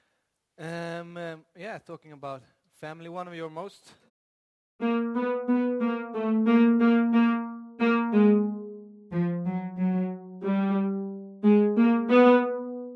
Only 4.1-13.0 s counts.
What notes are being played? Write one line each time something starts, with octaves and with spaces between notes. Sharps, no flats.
A#3
B3
B3
A#3
A3
A#3
A#3
A#3
A#3
G#3
F3
F#3
F#3
G3
G#3
A#3
B3